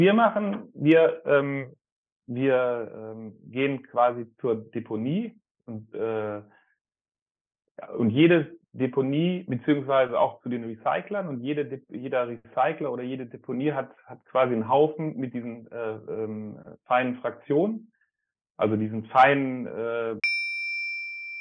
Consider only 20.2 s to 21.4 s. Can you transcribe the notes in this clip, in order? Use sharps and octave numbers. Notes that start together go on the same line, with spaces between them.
D7